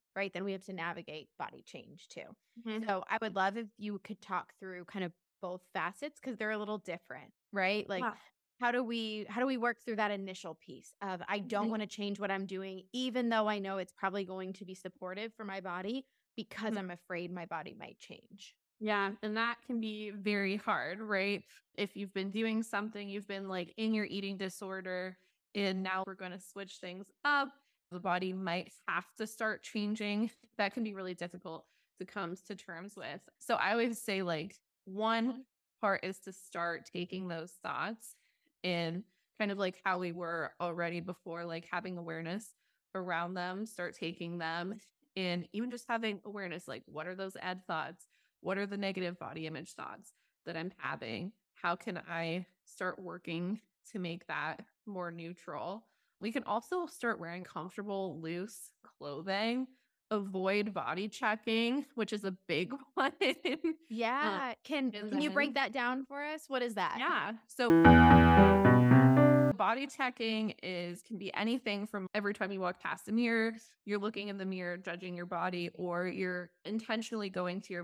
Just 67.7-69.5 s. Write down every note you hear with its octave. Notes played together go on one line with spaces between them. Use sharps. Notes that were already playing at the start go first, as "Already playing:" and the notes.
Already playing: E3
E2
E2
G3
B2
C3
D4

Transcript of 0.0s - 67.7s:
right, then we have to navigate body change too. Mhm. So I would love if you could talk through kind of both facets because they're a little different, right? Like Yeah. How do we how do we work through that initial piece of I don't want to change what I'm doing even though I know it's probably going to be supportive for my body because Mhm. I'm afraid my body might change. Yeah. And that can be very hard, right? If you've been doing something, you've been like in your eating disorder, and now we're going to switch things up. The body might have to start changing. That can be really difficult to come to terms with. So I always say, like, one part is to start taking those thoughts in kind of like how we were already before, like having awareness around them, start taking them, and even just having awareness like, what are those ED thoughts? What are the negative body image thoughts that I'm having? How can I start working to make that more neutral? We can also start wearing comfortable, loose clothing. Avoid body checking, which is a big one. Um, yeah. can and can you break that down for us? What is that? Yeah. So